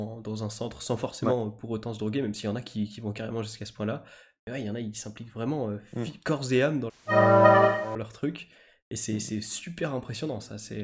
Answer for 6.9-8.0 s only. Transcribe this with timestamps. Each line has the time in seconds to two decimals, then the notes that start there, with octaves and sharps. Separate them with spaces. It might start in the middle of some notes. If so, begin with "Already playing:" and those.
7.08 A2 G3 D#5
7.43 D#5
7.53 D5
7.62 D#5
7.79 A2